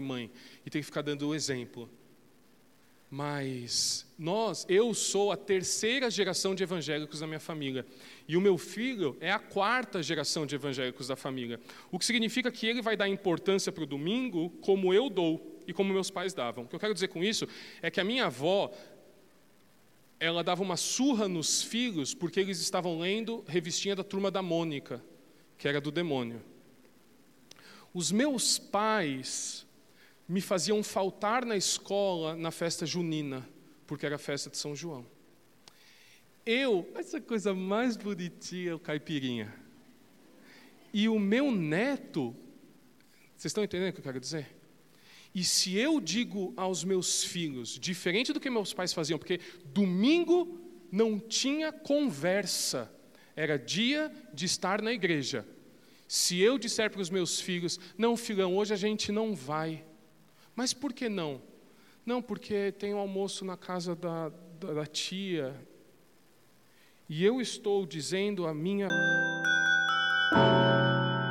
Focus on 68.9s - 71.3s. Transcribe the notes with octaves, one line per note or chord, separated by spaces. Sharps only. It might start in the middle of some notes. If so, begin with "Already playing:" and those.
Already playing: E3 G3 C4 G4 G6
F#6
F#6
E6
E6
C3 F#3 A3 E4 E6